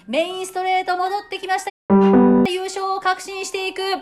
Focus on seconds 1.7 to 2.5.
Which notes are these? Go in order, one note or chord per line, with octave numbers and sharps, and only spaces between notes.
G3
B3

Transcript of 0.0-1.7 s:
メインストレート戻ってきました。